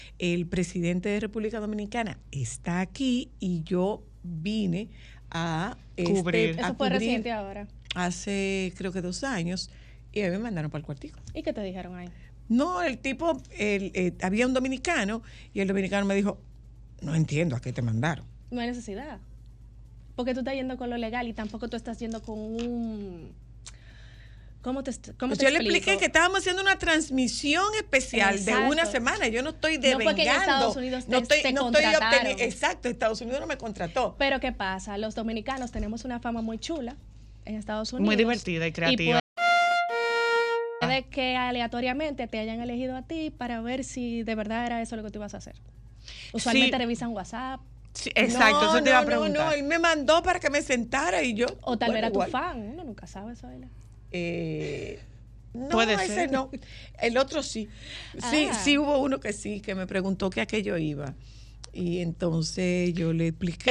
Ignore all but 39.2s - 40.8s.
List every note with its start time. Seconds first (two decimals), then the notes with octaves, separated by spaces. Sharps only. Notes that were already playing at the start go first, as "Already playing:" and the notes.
39.40 F5
39.91 A#4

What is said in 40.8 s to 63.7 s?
Y puede que aleatoriamente te hayan elegido a ti para ver si de verdad era eso lo que tú ibas a hacer. Usualmente Sí. revisan WhatsApp. Exacto, no, eso te iba a preguntar. No, no, él me mandó para que me sentara y yo. O tal vez bueno, era tu igual. fan, uno nunca sabe eso, ¿verdad? Eh, no, Puede ese ser. no. El otro sí. Sí, Ah. sí hubo uno que sí, que me preguntó que a qué yo iba. Y entonces yo le expliqué.